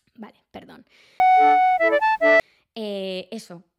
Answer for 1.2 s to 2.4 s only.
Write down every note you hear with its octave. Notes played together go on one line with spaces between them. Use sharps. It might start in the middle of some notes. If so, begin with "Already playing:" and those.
Already playing: F#5
D4 A4
E4 A4 E5
D5
A5
D4 A4 E5